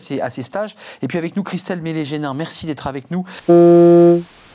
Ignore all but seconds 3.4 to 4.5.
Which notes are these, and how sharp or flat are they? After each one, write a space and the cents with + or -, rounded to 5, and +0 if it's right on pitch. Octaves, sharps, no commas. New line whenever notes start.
F3 -30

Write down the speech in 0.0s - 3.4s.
ces, à ces stages. Et puis avec nous, Christelle Mélé-Génin, merci d'être avec nous.